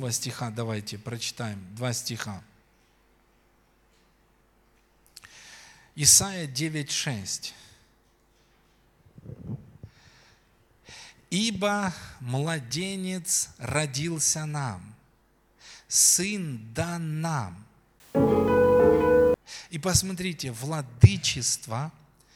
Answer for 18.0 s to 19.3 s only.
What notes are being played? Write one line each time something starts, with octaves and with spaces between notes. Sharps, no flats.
F#1 F#2 E3 A3 C#4
G#4
B4
B4
D#2 D#3 G#3 A4
B4